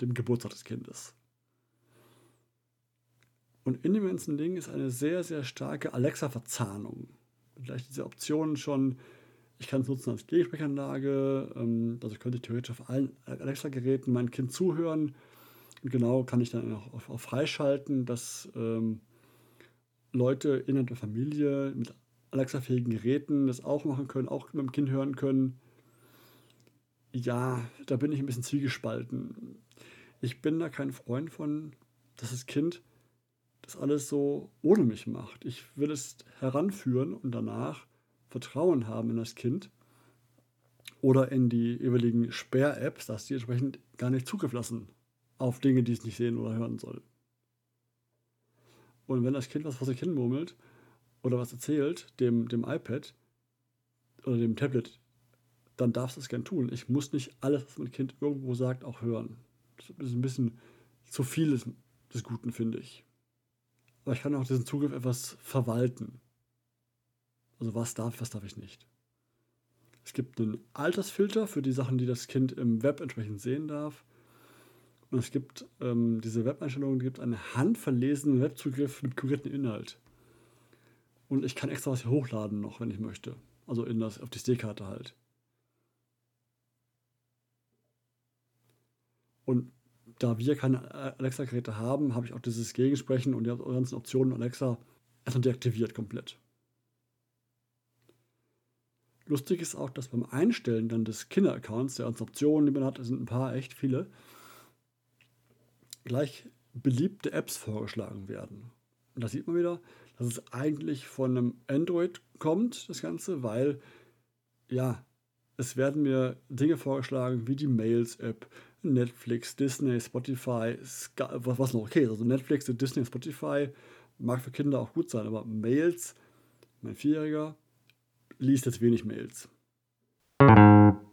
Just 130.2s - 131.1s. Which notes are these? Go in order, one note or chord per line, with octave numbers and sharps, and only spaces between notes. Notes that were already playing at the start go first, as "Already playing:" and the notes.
C#3
A2
G#2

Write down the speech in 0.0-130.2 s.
dem Geburtstag des Kindes. Und in dem ganzen Ding ist eine sehr, sehr starke Alexa-Verzahnung. Vielleicht diese Optionen schon, ich kann es nutzen als Gegensprechanlage, ähm, also könnte ich theoretisch auf allen Alexa-Geräten mein Kind zuhören. Und genau kann ich dann auch auf freischalten, dass ähm, Leute innerhalb der Familie mit Alexa-fähigen Geräten das auch machen können, auch mit dem Kind hören können. Ja, da bin ich ein bisschen zwiegespalten. Ich bin da kein Freund von, dass das Kind das alles so ohne mich macht. Ich will es heranführen und danach Vertrauen haben in das Kind oder in die jeweiligen Sperr-Apps, dass die entsprechend gar nicht Zugriff lassen auf Dinge, die es nicht sehen oder hören soll. Und wenn das Kind was vor sich hin murmelt oder was erzählt, dem, dem iPad oder dem Tablet, dann darfst du es gern tun. Ich muss nicht alles, was mein Kind irgendwo sagt, auch hören. Das ist ein bisschen zu viel des, des Guten, finde ich. Aber ich kann auch diesen Zugriff etwas verwalten. Also was darf, was darf ich nicht. Es gibt einen Altersfilter für die Sachen, die das Kind im Web entsprechend sehen darf. Und es gibt ähm, diese Web-Einstellungen, gibt einen handverlesenen Webzugriff mit kurierten Inhalt. Und ich kann extra was hier hochladen noch, wenn ich möchte. Also in das, auf die SD-Karte halt. Und da wir keine Alexa-Geräte haben, habe ich auch dieses Gegensprechen und die ganzen Optionen Alexa erstmal deaktiviert komplett. Lustig ist auch, dass beim Einstellen dann des Kinder-Accounts, der ganzen Optionen, die man hat, sind ein paar echt viele, gleich beliebte Apps vorgeschlagen werden. Und da sieht man wieder, dass es eigentlich von einem Android kommt, das Ganze, weil, ja, es werden mir Dinge vorgeschlagen wie die Mails-App, Netflix, Disney, Spotify, Sky, was, was noch okay ist. Also Netflix, Disney, Spotify mag für Kinder auch gut sein, aber Mails, mein Vierjähriger liest jetzt wenig Mails.